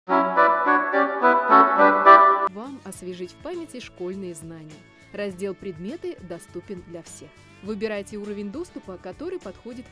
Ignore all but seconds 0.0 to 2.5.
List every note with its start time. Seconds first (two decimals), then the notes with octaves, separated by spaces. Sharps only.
0.08 F#3 C#4 E4
0.37 E4 B4 D5
0.65 D4 F#4 C#5
0.93 C#4 G4 D5
1.21 B3 E4 B4
1.49 A3 C#4 F#4 A4
1.77 G3 D4 G4 B4
2.06 E4 G4 D5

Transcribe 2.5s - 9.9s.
вам освежить в памяти школьные знания. Раздел «Предметы» доступен для всех. Выбирайте уровень доступа, который подходит